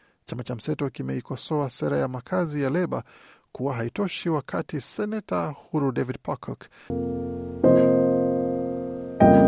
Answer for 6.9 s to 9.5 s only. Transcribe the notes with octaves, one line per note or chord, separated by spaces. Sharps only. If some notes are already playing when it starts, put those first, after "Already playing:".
Already playing: F2 C3 A#3
C3 F3 A#3 C5 D#5
F2 C#3 G3 A#3 D#5 G5